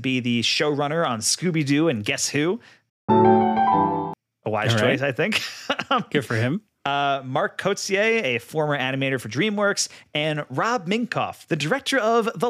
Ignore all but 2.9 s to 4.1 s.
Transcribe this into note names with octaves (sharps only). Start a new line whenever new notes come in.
A2 F#3 A3 A5
G5
F#5
G5
B5
G2 E3 G3 A5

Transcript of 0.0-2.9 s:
be the showrunner on Scooby Doo and Guess Who.